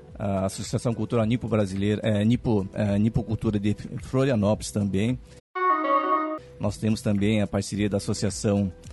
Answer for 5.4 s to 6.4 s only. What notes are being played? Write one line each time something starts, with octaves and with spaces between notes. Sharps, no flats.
F#4
D#4
C#4
D#4
F#4
D#4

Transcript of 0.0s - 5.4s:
a Associação Cultural Nipo Brasileira, é, Nipo, é, Nipo Cultura de Florianópolis também.